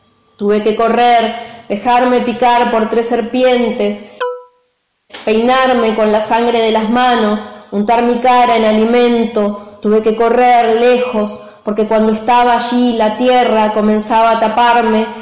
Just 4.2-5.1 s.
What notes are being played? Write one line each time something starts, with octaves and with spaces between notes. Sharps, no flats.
B4 B5 E6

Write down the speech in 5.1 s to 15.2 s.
peinarme con la sangre de las manos, untar mi cara en alimento, tuve que correr lejos, porque cuando estaba allí la tierra comenzaba a taparme,